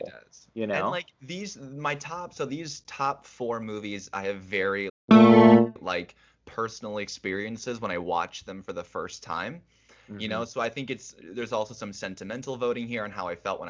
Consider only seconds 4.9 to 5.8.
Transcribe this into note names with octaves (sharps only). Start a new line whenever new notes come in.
A#2 A3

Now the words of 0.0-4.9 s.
really does. You know, And like these, my top, so these top four movies, I have very